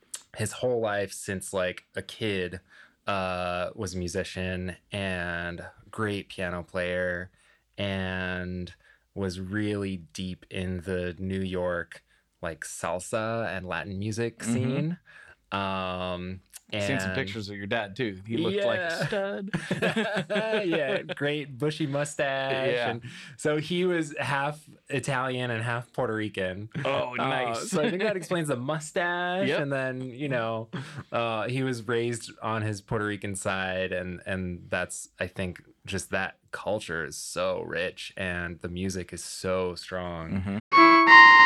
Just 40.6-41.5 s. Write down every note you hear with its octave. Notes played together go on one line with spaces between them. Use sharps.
E4 C#6
A#5 C6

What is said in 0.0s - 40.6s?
his whole life since like a kid, uh, was a musician and great piano player, and was really deep in the New York like salsa and Latin music scene. Um, I've Mm-hmm. seen some pictures of your dad too. He looked like a stud. yeah, great bushy mustache. Yeah. And so he was half Italian and half Puerto Rican. Oh, Uh, nice. so I think that explains the mustache. Yep. And then, you know, uh, he was raised on his Puerto Rican side. And, and that's, I think, just that culture is so rich and the music is so strong.